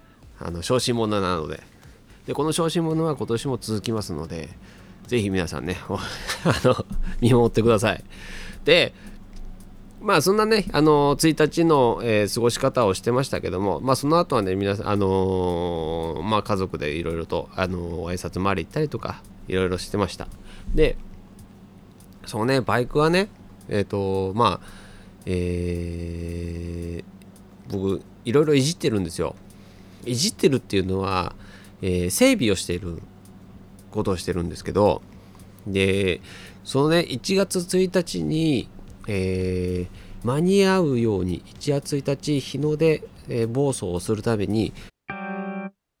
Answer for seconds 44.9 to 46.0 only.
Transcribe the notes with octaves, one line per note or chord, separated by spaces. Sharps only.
F#3 G3 G4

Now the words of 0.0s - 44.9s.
あの小心者なので。でこの小心者は今年も続きますのでぜひ皆さんね あの見守ってください。で まあそんなね、あの1日の、えー、過ごし方をしてましたけども、まあその後はね、皆さん、あのー、まあ家族でいろいろと、あのー、挨拶回り行ったりとか、いろいろしてました。で、そうね、バイクはね、えっ、と、まあ、えー、僕、いろいろいじってるんですよ。いじってるっていうのは、え整備をしていることをしてるんですけど、で、そのね、1月1日に、えー、間に合うように1月1日日の出、えー、暴走をするために